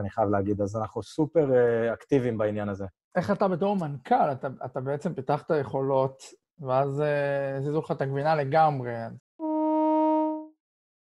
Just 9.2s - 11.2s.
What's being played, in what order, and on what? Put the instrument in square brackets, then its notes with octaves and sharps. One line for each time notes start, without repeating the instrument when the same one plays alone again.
[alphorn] D#4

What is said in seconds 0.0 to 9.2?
אני חייב להגיד, אז אנחנו סופר uh, אקטיביים בעניין הזה. איך אתה בתור מנכ"ל, אתה, אתה בעצם פיתחת יכולות ואז אה, הזיזו לך את הגבינה לגמרי.